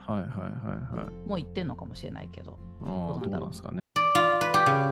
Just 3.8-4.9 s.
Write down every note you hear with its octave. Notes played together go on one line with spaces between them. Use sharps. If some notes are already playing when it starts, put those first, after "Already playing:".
D5
F4
B4
G4
C#3